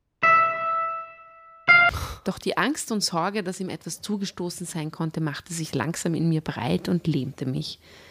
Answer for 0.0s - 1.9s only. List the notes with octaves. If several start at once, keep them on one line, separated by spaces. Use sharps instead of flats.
E5
F5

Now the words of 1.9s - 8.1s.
Doch die Angst und Sorge, dass ihm etwas zugestoßen sein konnte, machte sich langsam in mir breit und lähmte mich.